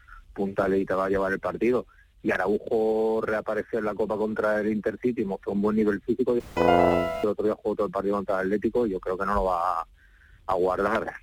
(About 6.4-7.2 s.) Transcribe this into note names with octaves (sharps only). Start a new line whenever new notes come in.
F2 B4
F5
E5
E5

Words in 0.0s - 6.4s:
puntales y te va a llevar el partido. Y Araujo reapareció en la Copa contra el Intercity, mostró un buen nivel físico y